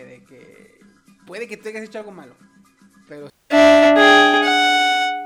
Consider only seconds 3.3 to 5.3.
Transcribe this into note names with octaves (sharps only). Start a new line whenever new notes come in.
D4 E5
G#4 G5
F#5